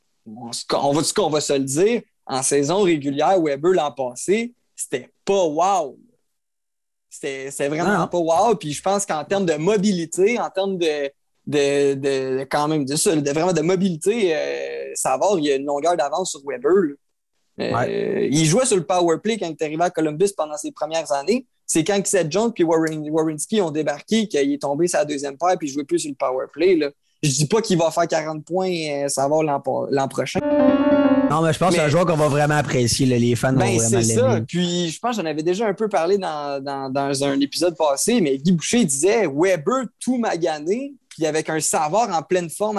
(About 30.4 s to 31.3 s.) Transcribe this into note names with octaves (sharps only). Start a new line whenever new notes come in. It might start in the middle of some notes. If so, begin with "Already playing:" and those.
Already playing: C#4 D4
D4
C4
C#4
D4
C#4
C4